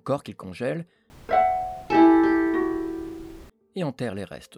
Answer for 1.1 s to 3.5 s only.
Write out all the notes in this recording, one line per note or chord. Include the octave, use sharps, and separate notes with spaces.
C5 E5 F#5
E4 G4 A4 G#5
G4
F#4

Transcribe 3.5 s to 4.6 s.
et enterre les restes